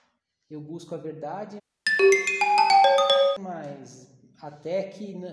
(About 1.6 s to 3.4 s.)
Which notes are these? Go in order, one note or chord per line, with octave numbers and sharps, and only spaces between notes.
A6
G4
C7
D#7
G#5
A5
G5
C#5
D#6
C#5